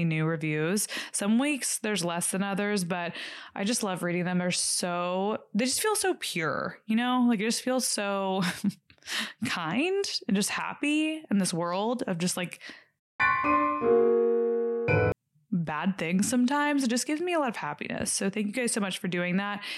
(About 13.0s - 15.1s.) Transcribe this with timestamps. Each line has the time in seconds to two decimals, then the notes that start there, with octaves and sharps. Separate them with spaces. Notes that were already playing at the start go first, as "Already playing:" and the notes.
13.20 C6 C#6 F#6 A6 B6 D7
13.44 D4 C6 D6 D#7
13.81 A#3 F#4 G#4
14.88 E1 G#2 A4 B4 D7 D#7